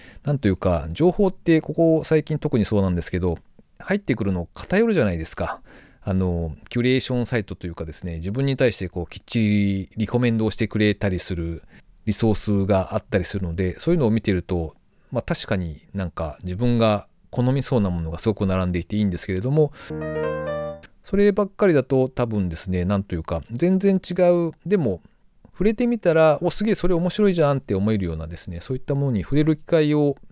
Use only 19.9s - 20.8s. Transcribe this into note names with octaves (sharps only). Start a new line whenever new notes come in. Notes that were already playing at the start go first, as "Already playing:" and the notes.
Already playing: D#2 D#3 A#3
D#5
A#4
C5
D5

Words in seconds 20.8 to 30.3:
そればっかりだと多分ですね、なんというか、全然違う、でも、触れてみたら、お、すげえそれ面白いじゃんって思えるようなですね、そういったものに触れる機会を